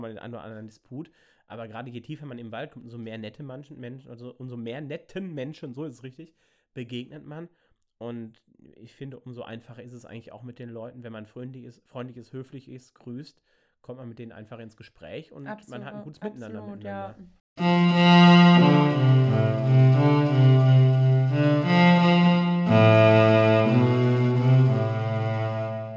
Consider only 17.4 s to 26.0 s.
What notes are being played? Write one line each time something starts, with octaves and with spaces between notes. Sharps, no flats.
F3
F3
D3
C3
A2
C3
D3
C3
C3
C3
D3
F3
F3
A2
B2
C3
A2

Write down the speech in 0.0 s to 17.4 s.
mal den einen oder anderen Disput. Aber gerade je tiefer man im Wald kommt, umso mehr nette Menschen, Menschen also umso mehr netten Menschen, so ist es richtig, begegnet man. Und ich finde, umso einfacher ist es eigentlich auch mit den Leuten, wenn man freundlich ist, freundlich ist, höflich ist, grüßt, kommt man mit denen einfach ins Gespräch und man hat ein gutes Miteinander absolut, miteinander.